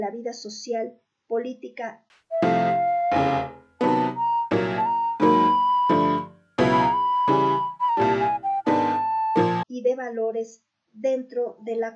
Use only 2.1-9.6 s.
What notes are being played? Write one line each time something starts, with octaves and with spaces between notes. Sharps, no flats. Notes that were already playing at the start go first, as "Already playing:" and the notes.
E5
C2 C3 F3 A3 F5
F1 E2 C#3
C3 D#3 F#3 B3 A5
A#5
C2 A#2 F#3 A#3
A5
A#5
G#2 D#3 F#3 A#3 B5
G2 D3 F3 A3
C#2 B2 F#3 B3 E4
B5
A#5
B5
C#3 E3 G3
B5
A#5
C2 A#2 G3 A5
G#5
G5
G#2 D#3 G#3 B3 D4 A5
A#2 F3 A#3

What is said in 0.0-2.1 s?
la vida social, política